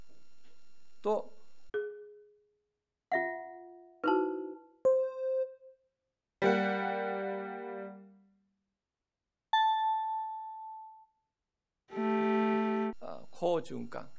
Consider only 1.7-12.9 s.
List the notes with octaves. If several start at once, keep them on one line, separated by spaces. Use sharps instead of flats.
G#4
F4 E5 F#5
D#4 E4 F#4 B4 C5 A5
C5
G3 A#3 F#5
A5
A3 G4